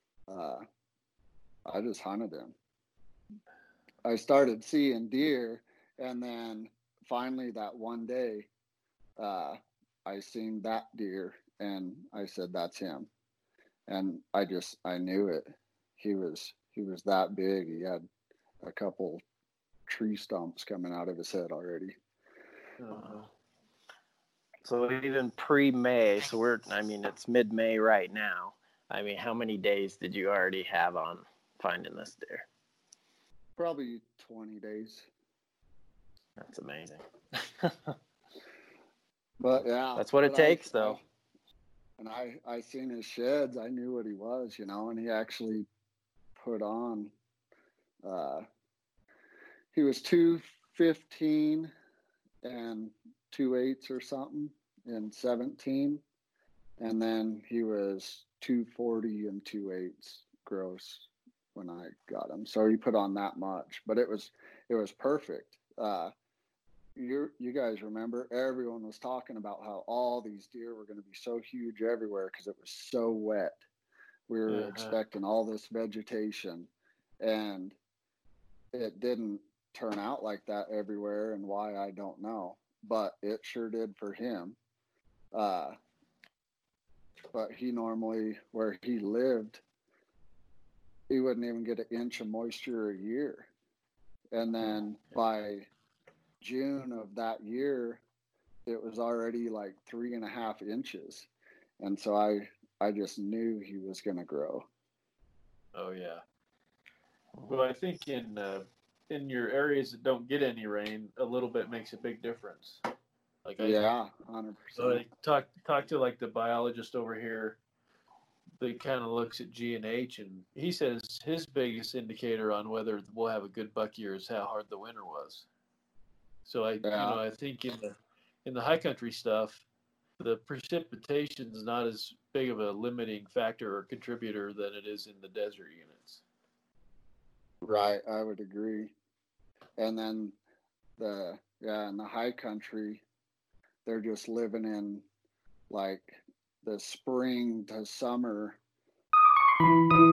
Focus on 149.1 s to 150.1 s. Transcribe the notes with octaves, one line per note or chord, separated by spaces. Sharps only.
D#6
D6
C#6
C6
E3 B5
E3 D#6